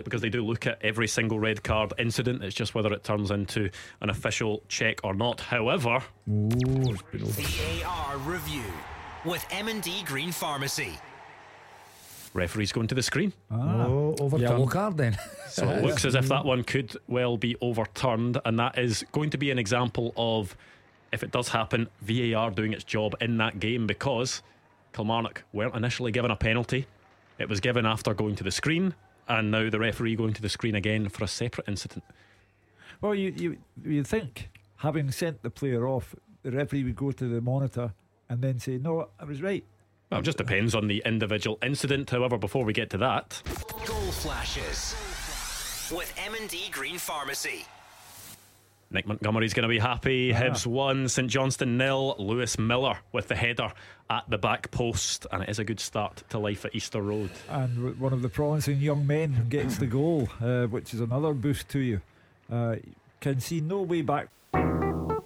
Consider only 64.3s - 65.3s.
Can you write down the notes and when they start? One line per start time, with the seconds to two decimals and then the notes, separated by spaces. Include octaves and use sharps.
64.54 E2 C3 D#3 F#4
64.82 G4
65.10 A4